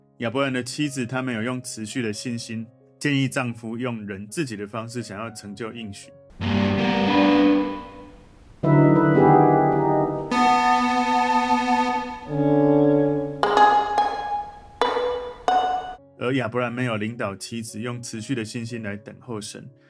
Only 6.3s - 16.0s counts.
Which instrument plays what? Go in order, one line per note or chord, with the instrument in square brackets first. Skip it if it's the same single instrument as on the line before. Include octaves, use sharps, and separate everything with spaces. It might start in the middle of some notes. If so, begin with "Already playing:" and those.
[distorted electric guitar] G2 A#3 [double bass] G3
[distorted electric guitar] B3 A#4
[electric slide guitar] D4 B4
[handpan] D3 F#3 D#4 E4 B4 E5
D#3 B4
D#3 B3 G4 G#4 B4
D#4
[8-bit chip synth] B3 [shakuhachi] A5
[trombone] D3 [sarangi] C#4
[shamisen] G#3
G#4
G#5
B4
F#5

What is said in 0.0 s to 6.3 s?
亚伯兰的妻子她没有用持续的信心建议丈夫用人自己的方式想要成就应许，